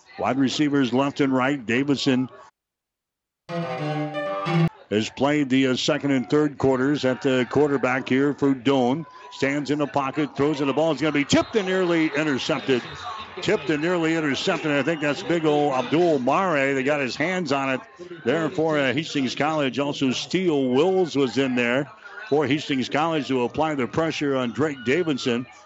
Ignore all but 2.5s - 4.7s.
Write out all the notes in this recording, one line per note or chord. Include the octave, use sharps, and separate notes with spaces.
E3
B2
D3
D5
G2
D#3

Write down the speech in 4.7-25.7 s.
has played the uh, second and third quarters at the quarterback here for Doane. Stands in the pocket, throws it. The ball is going to be tipped and nearly intercepted. Tipped and nearly intercepted. I think that's big old Abdul Mare. They got his hands on it there for uh, Hastings College. Also, Steele Wills was in there for Hastings College to apply the pressure on Drake Davidson.